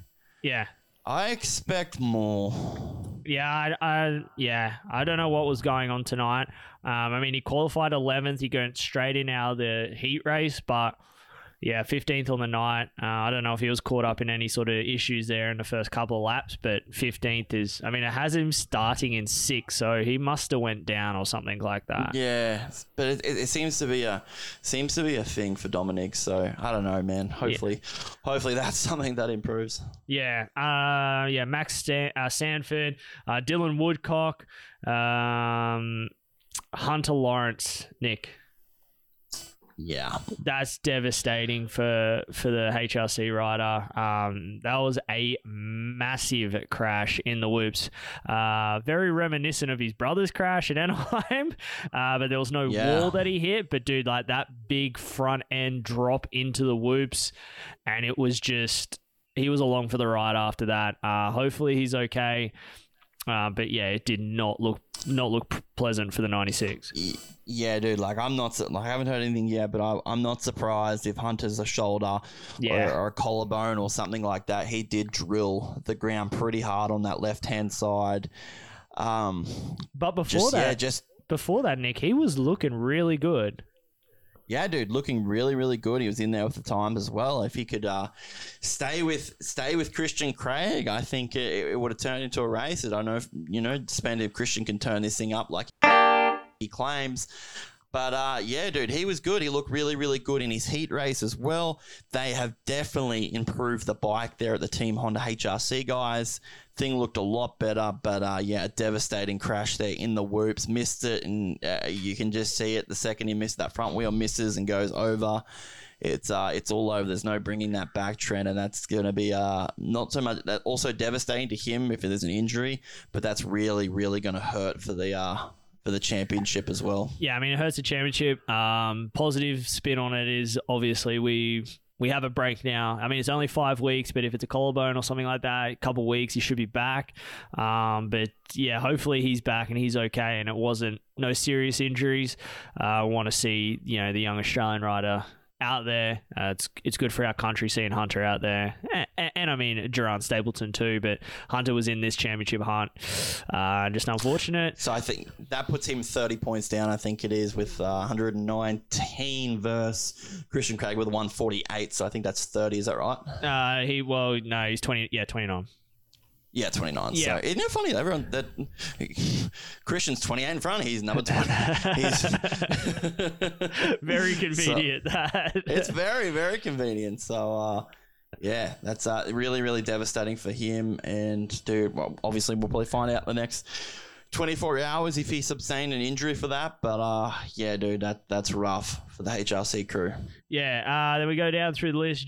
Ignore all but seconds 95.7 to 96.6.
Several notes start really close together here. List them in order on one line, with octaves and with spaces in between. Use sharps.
D4 A#3 G4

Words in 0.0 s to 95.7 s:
yeah. I expect more. Yeah, I, I yeah, I don't know what was going on tonight. Um, I mean, he qualified 11th. He went straight in out of the heat race, but yeah, 15th on the night. Uh, I don't know if he was caught up in any sort of issues there in the first couple of laps, but 15th is. I mean, it has him starting in six, so he must have went down or something like that. Yeah, but it, it, it seems to be a seems to be a thing for Dominique. So I don't know, man. Hopefully, hopefully that's something that improves. Yeah, uh, yeah, Max Stan- uh, Sanford, uh, Dylan Woodcock, um, Hunter Lawrence, Nick. Yeah, That's devastating for for the HRC rider. Um, that was a massive crash in the whoops. Uh, very reminiscent of his brother's crash at Anaheim, uh, but there was no Yeah. wall that he hit. But dude, like that big front end drop into the whoops, and it was just he was along for the ride after that. Uh, hopefully he's okay. Uh, but yeah, it did not look not look pleasant for the 96. Yeah, dude. Like I'm not like I haven't heard anything yet, but I, I'm not surprised if Hunter's a shoulder Yeah. or, or a collarbone or something like that. He did drill the ground pretty hard on that left hand side. Um, But before just that, yeah, just before that, Nick, he was looking really good. Yeah, dude, looking really, really good. He was in there with the time as well. If he could uh, stay with stay with Christian Craig, I think it, it would have turned into a race. I don't know if you know, depend if Christian can turn this thing up like